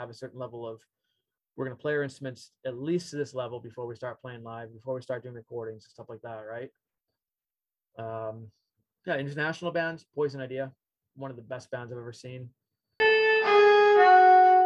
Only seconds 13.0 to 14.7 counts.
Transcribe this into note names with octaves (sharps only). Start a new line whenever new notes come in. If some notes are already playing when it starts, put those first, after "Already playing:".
Already playing: A4
G#4
F#4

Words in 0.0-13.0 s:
have a certain level of we're going to play our instruments at least to this level before we start playing live, before we start doing recordings and stuff like that, right? Um, yeah, international bands, Poison Idea, one of the best bands I've ever seen.